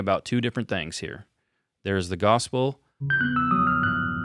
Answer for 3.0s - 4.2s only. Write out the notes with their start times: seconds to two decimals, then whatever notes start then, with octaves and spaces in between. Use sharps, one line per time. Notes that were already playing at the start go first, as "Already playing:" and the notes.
Already playing: C#3
3.10 G6
3.21 B3 F#6
3.36 E6
3.51 F#3 D#6
3.67 F6
3.83 G2 F#6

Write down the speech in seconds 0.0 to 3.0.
about two different things here. There is the gospel